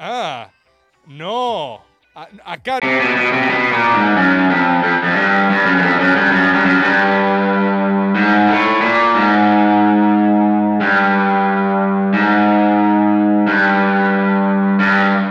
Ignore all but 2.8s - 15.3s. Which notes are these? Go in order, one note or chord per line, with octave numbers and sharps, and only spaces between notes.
C3
B2
B2
C3
C3
B2
A#2
G#2
F#2
F2
F2
F2
G2
G2
F#2
F#2
F2
F#2
G2
F#2
G2
F#2
G2
G#2
A2
A#2
G#2
G2
G#2
G2
G2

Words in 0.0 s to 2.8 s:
ah. No. A- acá